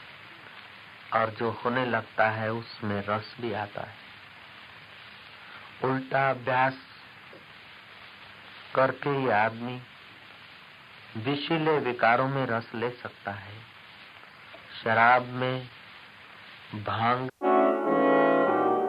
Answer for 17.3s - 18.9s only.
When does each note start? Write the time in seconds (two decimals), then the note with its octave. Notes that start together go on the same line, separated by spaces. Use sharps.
17.42 A3 C#4 D4 E4 F#4
17.85 E3 G#3 A3 C#4 D#4 F4
18.46 G2 A#2 D#3 D#4 F#4 G4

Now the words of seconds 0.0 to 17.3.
और जो होने लगता है, उसमें रस भी आता है। उल्टा अभ्यास करके ही आदमी विशीले विकारों में रस ले सकता है। शराब में, भाँग